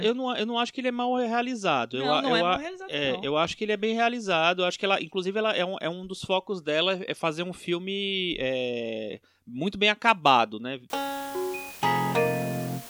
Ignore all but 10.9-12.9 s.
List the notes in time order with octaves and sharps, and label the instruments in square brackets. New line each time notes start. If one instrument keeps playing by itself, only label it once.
[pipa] C#4
[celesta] F#4
D#7
[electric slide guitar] C3 F3 A3 [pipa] G#4 [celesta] A#5 B5 B6
[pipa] A#3 [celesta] D#5 A6 D#7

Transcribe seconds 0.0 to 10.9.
eu, não, eu não acho que ele é mal realizado. eu, não, a- não é eu, a- mal realizado, É, não. eu acho que ele é bem realizado. Eu acho que ela, inclusive, ela é um, é um dos focos dela é fazer um filme é, muito bem acabado, né?